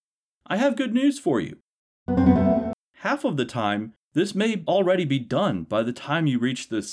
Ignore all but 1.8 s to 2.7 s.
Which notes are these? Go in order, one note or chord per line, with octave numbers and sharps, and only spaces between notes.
B3
C4
B3
A3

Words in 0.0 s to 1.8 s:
I have good news for you.